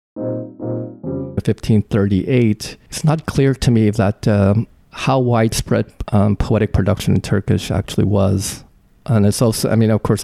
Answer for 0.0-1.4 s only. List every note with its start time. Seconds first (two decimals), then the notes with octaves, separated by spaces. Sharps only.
0.16 A#2 G3 C4 D#4
0.60 A#2 G3 C4 D#4
1.03 F2 C#3 G3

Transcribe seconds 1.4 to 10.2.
1538, it's not clear to me that um, how widespread um, poetic production in Turkish actually was. And it's also, I mean, of course,